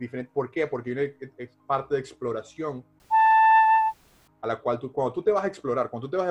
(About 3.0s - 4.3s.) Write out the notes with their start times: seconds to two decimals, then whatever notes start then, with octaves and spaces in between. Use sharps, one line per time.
3.11 A5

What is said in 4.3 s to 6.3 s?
a la cual tú, cuando tú te vas a explorar, cuando tú te vas de